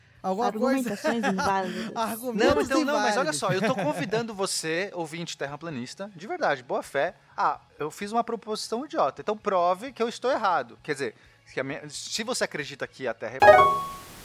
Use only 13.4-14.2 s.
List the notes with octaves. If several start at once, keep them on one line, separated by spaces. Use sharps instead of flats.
G#5
D#5
F#5
C#6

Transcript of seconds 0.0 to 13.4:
alguma coisa. Argumentações inválidas. Argumentos Não, então, não, mas olha só, eu tô convidando você, ouvinte terraplanista, de verdade, boa fé. Ah, eu fiz uma proposição idiota, então prove que eu estou errado. Quer dizer, que a minha- se você acredita que a Terra é.